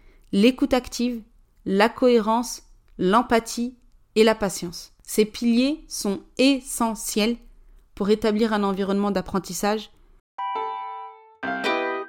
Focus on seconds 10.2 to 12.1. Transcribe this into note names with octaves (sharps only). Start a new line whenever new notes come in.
G5 B5
A4
C2 F5 G6
B3 E4 G4 B4 D#5